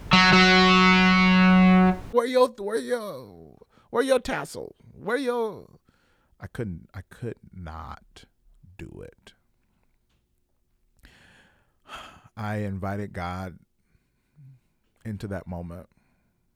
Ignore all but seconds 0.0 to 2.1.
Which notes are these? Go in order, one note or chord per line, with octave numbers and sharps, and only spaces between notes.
F#3
F#3